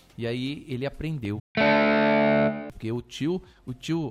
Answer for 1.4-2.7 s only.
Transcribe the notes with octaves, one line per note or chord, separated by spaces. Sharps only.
A3 D4